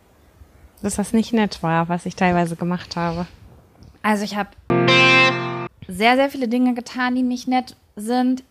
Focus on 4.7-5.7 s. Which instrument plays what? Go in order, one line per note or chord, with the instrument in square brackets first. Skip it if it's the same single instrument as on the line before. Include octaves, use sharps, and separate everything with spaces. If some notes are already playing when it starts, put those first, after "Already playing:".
Already playing: [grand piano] C3 F3 A#3
[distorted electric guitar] C4